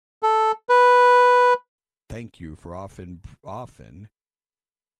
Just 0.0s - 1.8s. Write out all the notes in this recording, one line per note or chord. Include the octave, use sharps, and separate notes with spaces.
A4
B4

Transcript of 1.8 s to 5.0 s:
Thank you for often, often